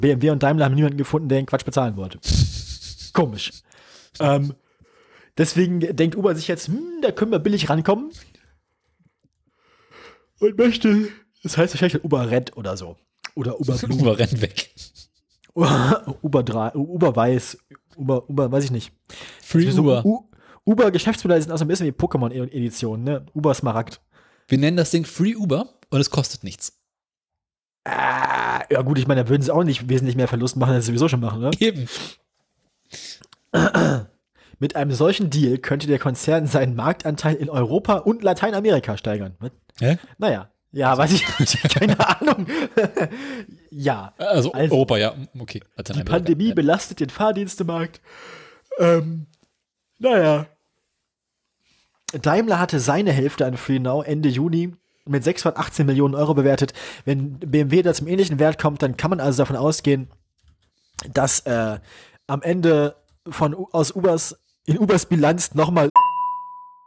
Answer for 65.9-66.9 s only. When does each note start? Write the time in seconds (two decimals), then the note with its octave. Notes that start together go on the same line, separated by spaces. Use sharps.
65.96 B5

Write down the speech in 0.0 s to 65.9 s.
BMW und Daimler haben niemanden gefunden, der den Quatsch bezahlen wollte. Komisch. Ähm, deswegen denkt Uber sich jetzt, hm, da können wir billig rankommen. Und möchte, das heißt wahrscheinlich Uber Red oder so. Oder Uber Blue. Uber rennt weg. Uber 3, Uber Weiß, Uber, Uber, weiß ich nicht. Free So Uber. U Uber Geschäftsmodelle sind auch so ein bisschen wie Pokémon-Editionen, ne? Uber Smaragd. Wir nennen das Ding Free Uber und es kostet nichts. Ah, ja gut, ich meine, da würden sie auch nicht wesentlich mehr Verlust machen, als sie sowieso schon machen, ne? Eben. Mit einem solchen Deal könnte der Konzern seinen Marktanteil in Europa und Lateinamerika steigern. Hä? Naja, ja, weiß ich nicht, keine Ahnung. ja, Also, Also, Europa, ja. Okay. die. Pandemie Ja. belastet den Fahrdienstemarkt. Ähm, naja. Daimler hatte seine Hälfte an FreeNow Ende Juni mit 618 Millionen Euro bewertet. Wenn BMW da zum ähnlichen Wert kommt, dann kann man also davon ausgehen, dass äh, am Ende von aus Ubers in Ubers Bilanz nochmal